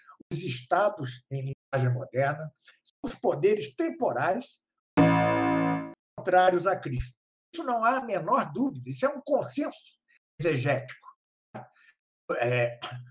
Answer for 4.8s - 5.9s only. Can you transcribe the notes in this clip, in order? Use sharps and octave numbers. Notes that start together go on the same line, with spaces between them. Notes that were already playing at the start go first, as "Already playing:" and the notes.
A1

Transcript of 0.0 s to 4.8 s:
os estados em linguagem moderna, são os poderes temporais